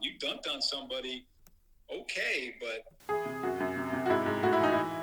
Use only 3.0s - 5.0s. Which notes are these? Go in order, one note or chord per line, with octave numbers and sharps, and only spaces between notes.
E3 G#4
C3
F#2 F#4
F#2
C3
C3
F#4
G#2 E4
G#2
A2 F#4
E4
E3 D#4
E3 E4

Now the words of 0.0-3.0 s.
You dunked on somebody, okay, but